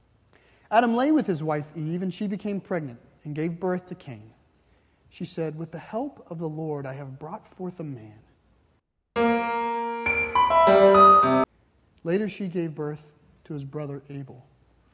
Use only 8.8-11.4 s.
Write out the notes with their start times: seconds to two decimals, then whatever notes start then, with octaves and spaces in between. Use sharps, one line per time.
9.16 A#3
10.06 D7
10.35 B5
10.50 E5
10.67 G3
10.94 D#6
11.23 C3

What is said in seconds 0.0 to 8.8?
Adam lay with his wife Eve, and she became pregnant and gave birth to Cain. She said, With the help of the Lord, I have brought forth a man.